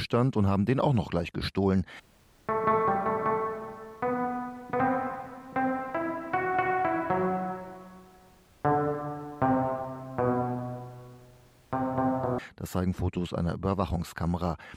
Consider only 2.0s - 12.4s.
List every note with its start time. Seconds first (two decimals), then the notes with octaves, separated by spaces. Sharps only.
2.49 A3
2.67 A3
2.88 G3
3.06 A3
3.26 A3
4.02 B3
4.73 B3
4.80 C4
5.56 C4
5.95 E4
6.33 F#4
6.59 F#4
6.85 E4
7.10 F#3
8.65 D3
9.42 C3
10.18 B2
11.73 C3
11.98 C3
12.23 B2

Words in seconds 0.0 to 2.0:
stand und haben den auch noch gleich gestohlen.